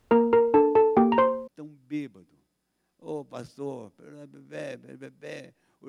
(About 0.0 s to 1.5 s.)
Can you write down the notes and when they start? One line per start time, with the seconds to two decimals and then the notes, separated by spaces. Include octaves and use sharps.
0.11 A#3 A#4 A#5
0.33 A#4 A#5
0.54 D4 A4 A5
0.75 A4 A5
0.97 A#3 G4 G5
1.12 A#5
1.18 C5 C6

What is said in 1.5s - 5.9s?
tão bêbado. Ô oh, pastor, o